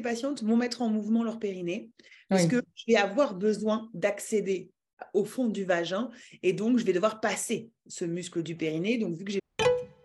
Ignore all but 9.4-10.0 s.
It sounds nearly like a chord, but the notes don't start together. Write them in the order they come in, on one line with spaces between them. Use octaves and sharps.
A4 G#5 B4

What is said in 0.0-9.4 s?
patientes vont mettre en mouvement leur périnée, parce que je vais avoir besoin d'accéder au fond du vagin, et donc je vais devoir passer ce muscle du périnée. Donc, vu que j'ai